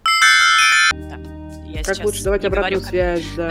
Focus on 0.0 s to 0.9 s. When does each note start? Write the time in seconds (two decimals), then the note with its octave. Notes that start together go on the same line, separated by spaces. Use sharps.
0.06 E6 C7
0.22 E6 F#6 G6 A6 C7 C#7
0.41 F6
0.59 D7 D#7
0.72 A6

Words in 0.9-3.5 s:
там, я как лучше давать обратную говорю, связь, да.